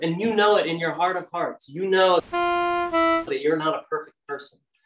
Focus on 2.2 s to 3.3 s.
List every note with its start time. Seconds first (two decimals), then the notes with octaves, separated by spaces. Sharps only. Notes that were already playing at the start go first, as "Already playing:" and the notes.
2.33 F4
2.92 E4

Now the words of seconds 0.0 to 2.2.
And you know it in your heart of hearts. You know